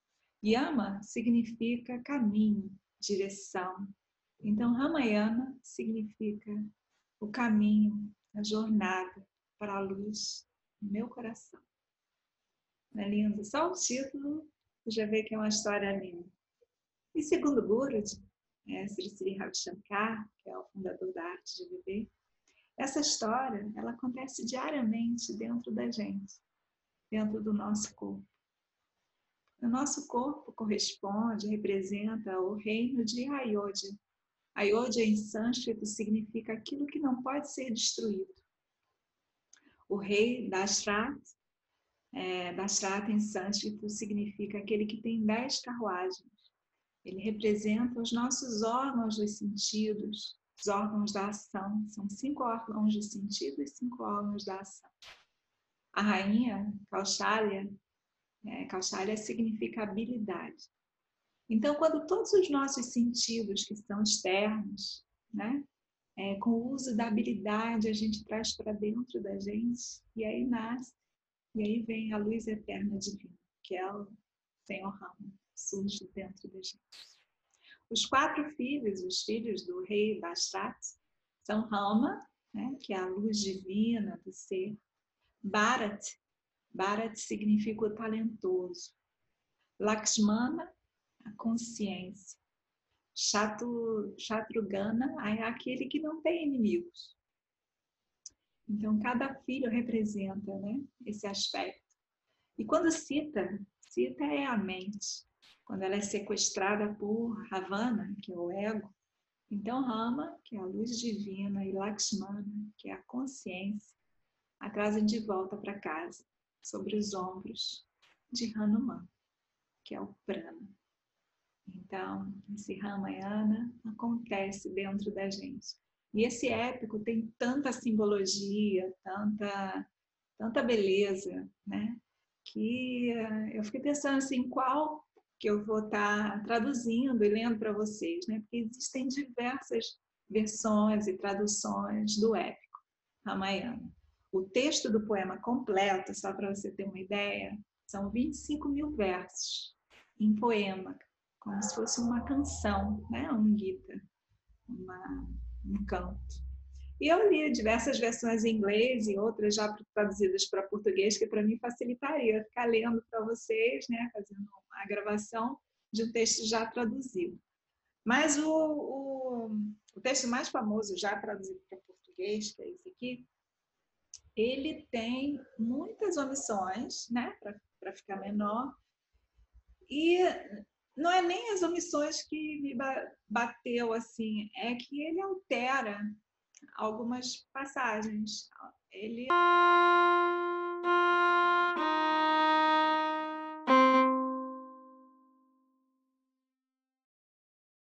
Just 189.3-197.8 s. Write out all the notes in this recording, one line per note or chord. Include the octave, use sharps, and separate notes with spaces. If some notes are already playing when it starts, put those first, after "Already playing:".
Already playing: F4
F4
D#4
C4